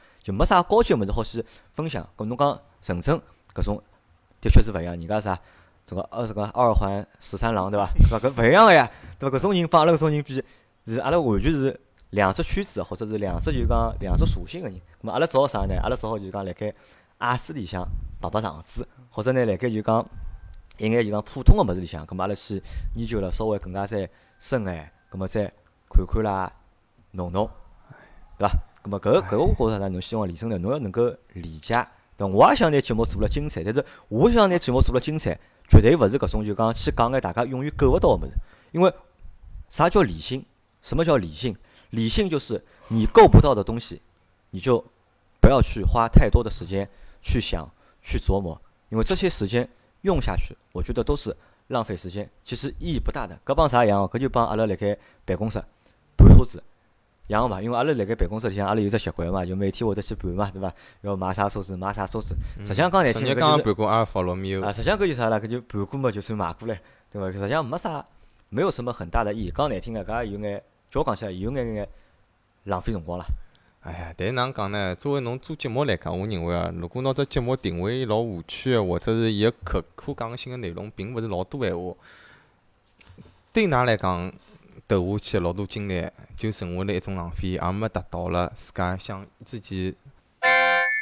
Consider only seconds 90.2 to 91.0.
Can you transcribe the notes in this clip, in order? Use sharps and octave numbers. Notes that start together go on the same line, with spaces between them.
C5 F5 G5 A6 C7 C#7